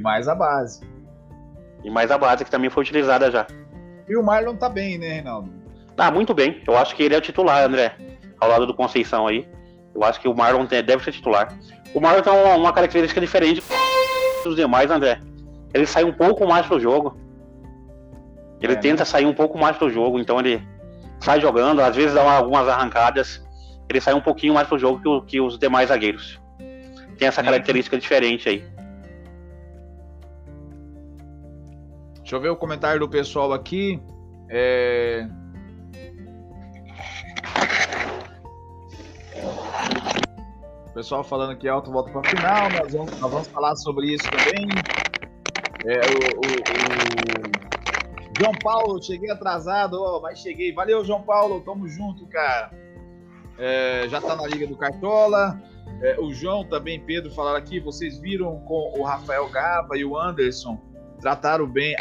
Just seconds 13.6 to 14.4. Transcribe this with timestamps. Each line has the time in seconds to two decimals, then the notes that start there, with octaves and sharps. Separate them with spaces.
13.71 C5